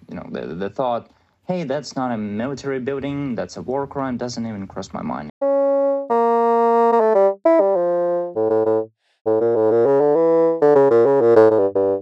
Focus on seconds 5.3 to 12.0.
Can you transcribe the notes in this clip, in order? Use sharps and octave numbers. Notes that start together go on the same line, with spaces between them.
C#4
A#3
A#3
A3
G3
E4
G3
F3
A2
A2
A2
A2
A#2
A2
A#2
C#3
D3
E3
D3
C#3
A#2
C#3
A#2
A2
A2
G2
G2